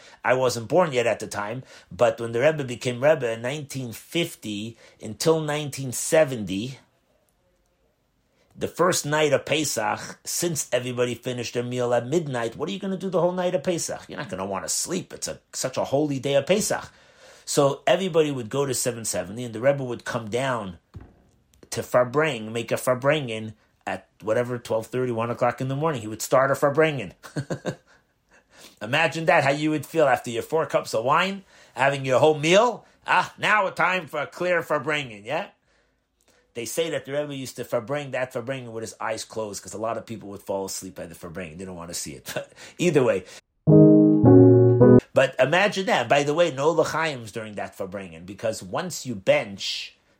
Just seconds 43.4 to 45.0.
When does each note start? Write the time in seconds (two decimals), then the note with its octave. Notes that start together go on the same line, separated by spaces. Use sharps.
43.67 D#3 G#3 D#4
44.23 A#2 A#3 C#4 F#4
44.80 B2 G#3 B3 F#4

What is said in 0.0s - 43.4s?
I wasn't born yet at the time, but when the Rebbe became Rebbe in 1950 until 1970, the first night of Pesach, since everybody finished their meal at midnight, what are you going to do the whole night of Pesach? You're not going to want to sleep. It's a, such a holy day of Pesach. So everybody would go to 770 and the Rebbe would come down to Farbring, make a Farbrengen at whatever, 12.30, 1 o'clock in the morning. He would start a Farbrengen. Imagine that, how you would feel after your four cups of wine, having your whole meal. Ah, now a time for a clear Farbrengen, yeah? They say that the Rebbe used to farbring that farbring with his eyes closed because a lot of people would fall asleep by the farbring. They don't want to see it. But either way,